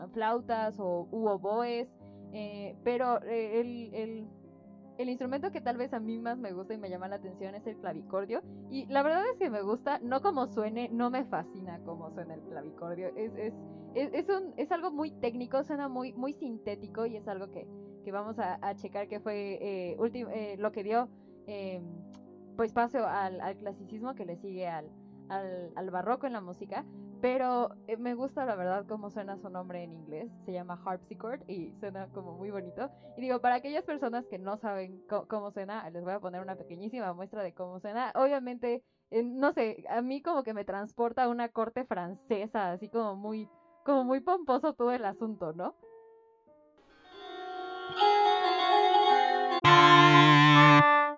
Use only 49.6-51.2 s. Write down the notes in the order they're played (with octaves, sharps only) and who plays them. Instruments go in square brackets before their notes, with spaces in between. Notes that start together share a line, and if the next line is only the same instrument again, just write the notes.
[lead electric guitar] D3 [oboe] F4
[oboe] D4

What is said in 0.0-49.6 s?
flautas o u oboes. Eh, pero eh, el, el, instrumento que tal vez a mí más me gusta y me llama la atención es el clavicordio. Y la verdad es que me gusta, no como suene, no me fascina cómo suena el clavicordio. Es, es, es, un, es algo muy técnico, suena muy, muy sintético y es algo que, que vamos a, checar que fue eh, eh, lo que dio em, pues paso al, al, clasicismo que le sigue al, al, al barroco en la música. Pero eh, me gusta la verdad cómo suena su nombre en inglés. Se llama harpsichord y suena como muy bonito. Y digo, para aquellas personas que no saben cómo suena, les voy a poner una pequeñísima muestra de cómo suena. Obviamente, eh, no sé, a mí como que me transporta a una corte francesa, así como muy, como muy pomposo todo el asunto, ¿no?